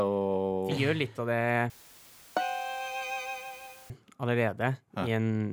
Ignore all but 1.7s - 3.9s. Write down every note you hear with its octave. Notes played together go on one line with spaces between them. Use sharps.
C5 F#5 G5 D#6